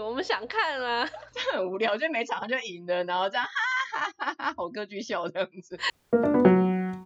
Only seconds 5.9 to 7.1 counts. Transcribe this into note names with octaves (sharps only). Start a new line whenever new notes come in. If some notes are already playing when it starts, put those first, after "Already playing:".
A#3
D4
B3
F#3